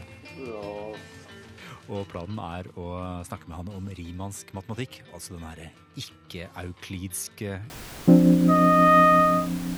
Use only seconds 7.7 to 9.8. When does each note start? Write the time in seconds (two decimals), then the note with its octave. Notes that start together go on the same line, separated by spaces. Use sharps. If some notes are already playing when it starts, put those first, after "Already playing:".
8.08 F3 C4 D4
8.49 D#5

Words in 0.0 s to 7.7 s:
Ja, Og planen er å snakke med han om rimansk matematikk. Altså den herre ikke-euklidske